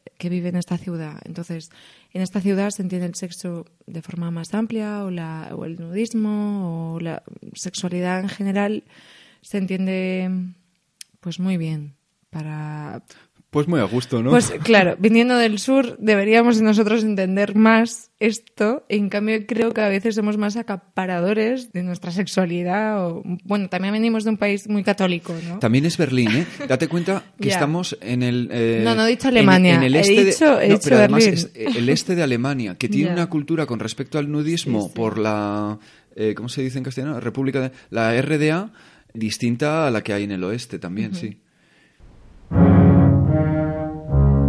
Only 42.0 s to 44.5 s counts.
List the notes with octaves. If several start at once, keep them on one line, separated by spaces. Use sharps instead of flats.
E2 G2 C#3 F3 F#3
D#3
C#2